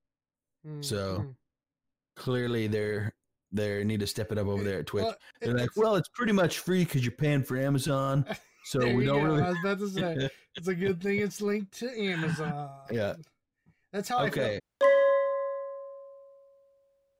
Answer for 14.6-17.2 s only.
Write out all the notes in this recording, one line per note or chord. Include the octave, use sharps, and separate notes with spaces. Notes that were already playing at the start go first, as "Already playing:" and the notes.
C#5 C6 B6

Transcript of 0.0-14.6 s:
Mm, so, mm. Clearly, they're they need to step it up over there at Twitch. Well, They're like, it's- well, it's pretty much free because you're paying for Amazon, so we don't go. really. I was about to say it's a good thing it's linked to Amazon. Yeah. That's how I feel.